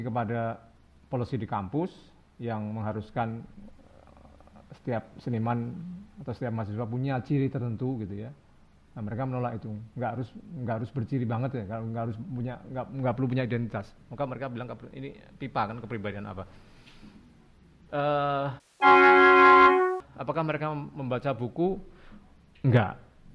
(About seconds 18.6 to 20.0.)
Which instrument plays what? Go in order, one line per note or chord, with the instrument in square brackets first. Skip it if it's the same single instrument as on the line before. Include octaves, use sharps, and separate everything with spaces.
[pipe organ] C#4 G#5 C6 [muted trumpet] F#4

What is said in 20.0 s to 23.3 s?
apakah mereka membaca buku? Enggak.